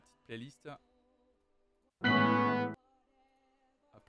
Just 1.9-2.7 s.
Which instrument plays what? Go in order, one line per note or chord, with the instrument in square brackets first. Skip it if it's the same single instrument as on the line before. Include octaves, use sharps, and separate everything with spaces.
[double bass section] A2 E3 G#3 [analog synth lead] B3 [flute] C#4 [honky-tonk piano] F#6 B6 F#7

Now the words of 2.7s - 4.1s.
Hop